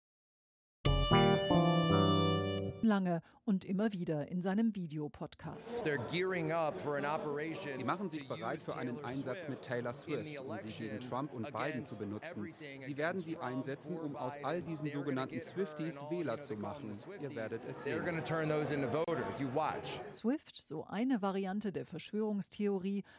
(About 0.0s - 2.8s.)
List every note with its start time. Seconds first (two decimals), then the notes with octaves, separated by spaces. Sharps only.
0.86 F1 C#3 D5
1.11 A#2 D#3 G3
1.50 E3 F3 D4
1.90 G2 F#3